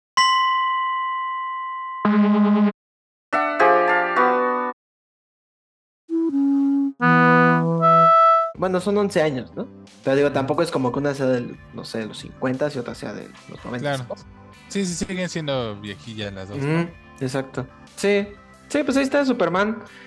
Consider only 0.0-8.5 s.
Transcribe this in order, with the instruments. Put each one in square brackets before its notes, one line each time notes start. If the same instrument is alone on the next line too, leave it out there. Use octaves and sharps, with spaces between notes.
[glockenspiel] C6 B6 F#7
[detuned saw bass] G#3
[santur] D4 E5 F#5
F3 G4 G#4 D5
F5 A5
B3 F#4
[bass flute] E4
C#4
[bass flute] E3 [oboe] B3
[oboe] E5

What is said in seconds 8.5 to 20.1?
Bueno, son 11 años, ¿no? Pero digo, tampoco es como que una sea del, no sé, de los 50 y otra sea de los 90. Claro. Sí, sí, siguen siendo viejillas las dos. Exacto. Sí, sí, pues ahí está Superman.